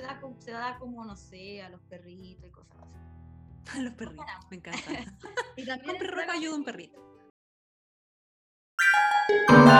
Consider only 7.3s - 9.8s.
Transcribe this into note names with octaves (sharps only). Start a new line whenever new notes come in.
F6 G6 A6 B6 D7
G#5
G#5
G#4
D3 A#3 B3 C6 D6 G6
E5 G5 C6 F#6 A6 F7